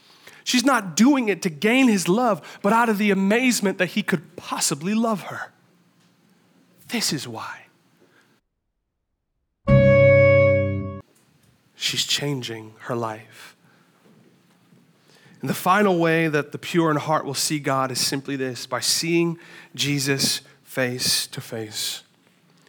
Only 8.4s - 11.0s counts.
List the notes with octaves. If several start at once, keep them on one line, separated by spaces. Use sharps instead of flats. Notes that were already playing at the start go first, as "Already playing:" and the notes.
G2 C3 C#5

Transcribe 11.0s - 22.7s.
she's changing her life. And the final way that the pure in heart will see God is simply this by seeing Jesus face to face.